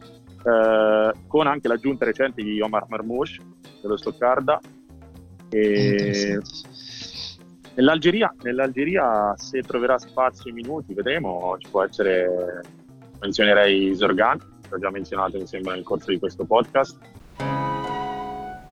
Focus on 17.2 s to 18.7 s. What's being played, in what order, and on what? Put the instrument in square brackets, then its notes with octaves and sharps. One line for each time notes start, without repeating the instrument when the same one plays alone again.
[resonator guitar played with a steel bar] C#3 [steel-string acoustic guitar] E3 G#3 C4 [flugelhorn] D#5 [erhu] B5
[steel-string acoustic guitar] D2 G#3 [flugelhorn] F#5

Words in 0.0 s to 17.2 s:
eh, con anche l'aggiunta recente di Omar Marmouche dello Stoccarda. E nell'Algeria, nell'Algeria, se troverà spazio e minuti, vedremo, ci può essere, menzionerei Zorgan, che ho già menzionato mi sembra nel corso di questo podcast,